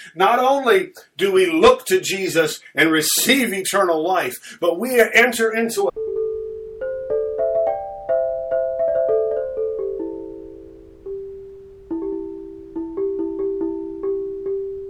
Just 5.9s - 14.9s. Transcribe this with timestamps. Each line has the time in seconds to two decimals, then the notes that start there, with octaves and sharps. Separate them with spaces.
5.96 A4
6.07 G4
6.16 A4
6.81 C5
7.10 A4 D5
7.38 C5 E5
7.55 E5
7.67 D5 G5
8.09 C5 E5
8.51 C5 E5
8.79 E5
8.88 D5
8.95 C5 E5
9.09 A4 D5
9.31 D5
9.37 C5
9.57 A4
9.79 G4
9.99 E4
11.06 G4
11.91 E4
12.02 G4
12.12 E4
12.76 E4
12.97 G4
13.19 E4
13.39 G4
13.61 E4
14.03 G4
14.46 G4